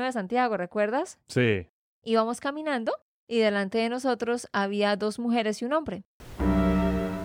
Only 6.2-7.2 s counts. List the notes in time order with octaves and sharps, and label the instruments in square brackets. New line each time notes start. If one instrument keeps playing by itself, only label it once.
[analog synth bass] C2 [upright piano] G2 [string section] F#3 [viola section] G4 A#4 E5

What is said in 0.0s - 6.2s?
de Santiago, ¿recuerdas? Sí. Íbamos caminando y delante de nosotros había dos mujeres y un hombre.